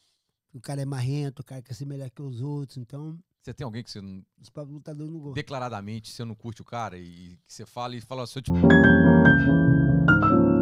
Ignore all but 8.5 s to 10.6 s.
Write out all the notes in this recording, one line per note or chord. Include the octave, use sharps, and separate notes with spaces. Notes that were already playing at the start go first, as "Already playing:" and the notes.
Already playing: F2
E3 G3 A#3 C#4
G#6
F2 G6
E3 G3 A#3 C#4
C#2 G6
C#3 E3
C#2
C#3 E3
G#2 F6
E6
F3 A#3 C#4